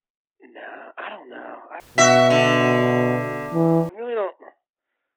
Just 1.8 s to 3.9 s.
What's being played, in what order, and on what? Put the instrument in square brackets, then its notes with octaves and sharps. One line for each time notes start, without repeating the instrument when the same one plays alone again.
[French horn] B2 [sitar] F#4 E5
[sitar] D3
[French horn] E3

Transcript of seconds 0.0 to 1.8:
No, I don't know. I